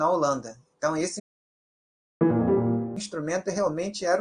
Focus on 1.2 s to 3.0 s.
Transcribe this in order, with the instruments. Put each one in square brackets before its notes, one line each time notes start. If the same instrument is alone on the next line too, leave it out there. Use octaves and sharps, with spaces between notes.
[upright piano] E3
A#2
F2
G3
A#2